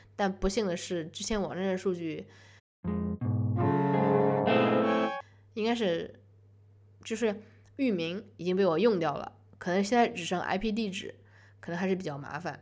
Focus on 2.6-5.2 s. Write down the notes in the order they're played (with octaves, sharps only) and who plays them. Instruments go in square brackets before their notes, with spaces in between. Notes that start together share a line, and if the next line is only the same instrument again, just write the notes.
[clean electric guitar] F2 G#3
G#2 B2
[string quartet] C#3 F#3 A3 [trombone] F4
[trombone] G#2 [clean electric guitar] G#3 G#4
[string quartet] B2 G#4 [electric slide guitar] A3 C4 E4 [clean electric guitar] B4 F5
[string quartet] C#5 G5 G#5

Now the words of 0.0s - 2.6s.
但不幸的是，之前网站的数据